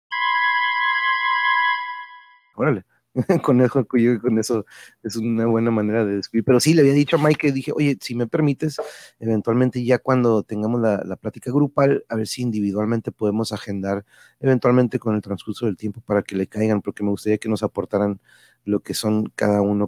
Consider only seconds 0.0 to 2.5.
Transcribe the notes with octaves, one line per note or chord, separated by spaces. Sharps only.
B5 C6 G#6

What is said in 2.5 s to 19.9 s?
Órale. con, eso, con eso es una buena manera de describir. Pero sí, le había dicho a Mike que dije, oye, si me permites, eventualmente ya cuando tengamos la, la, plática grupal, a ver si individualmente podemos agendar, eventualmente con el transcurso del tiempo para que le caigan, porque me gustaría que nos aportaran lo que son cada uno.